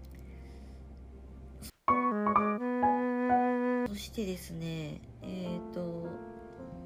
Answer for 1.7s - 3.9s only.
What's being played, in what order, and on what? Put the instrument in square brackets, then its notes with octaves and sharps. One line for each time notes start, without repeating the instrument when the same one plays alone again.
[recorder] B3 [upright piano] C#6
[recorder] G#3
[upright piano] C#6
[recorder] G#3 [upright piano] D6
[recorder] B3
[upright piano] G#5
F#5